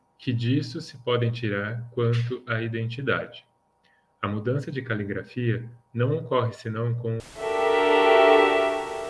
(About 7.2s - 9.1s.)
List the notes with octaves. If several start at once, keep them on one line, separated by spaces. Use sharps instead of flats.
D4 F#4 G4 A4 A#4 E5